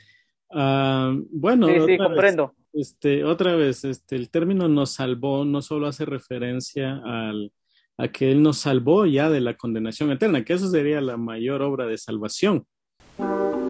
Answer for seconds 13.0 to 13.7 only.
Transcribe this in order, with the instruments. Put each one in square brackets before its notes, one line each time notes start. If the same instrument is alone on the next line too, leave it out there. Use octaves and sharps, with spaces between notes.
[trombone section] G3 [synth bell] B3 D#4 F#4 A#4
[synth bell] C4 D#4 F#4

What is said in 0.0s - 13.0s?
Uh, bueno, sí, sí, comprendo. Vez, este, otra vez, este, el término nos salvó no solo hace referencia al, a que Él nos salvó ya de la condenación eterna, que eso sería la mayor obra de salvación,